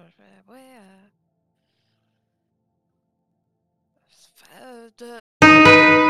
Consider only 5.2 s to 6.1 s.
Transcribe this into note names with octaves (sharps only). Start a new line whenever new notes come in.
D#4
B4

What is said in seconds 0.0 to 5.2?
euh, ouais. euh, euh,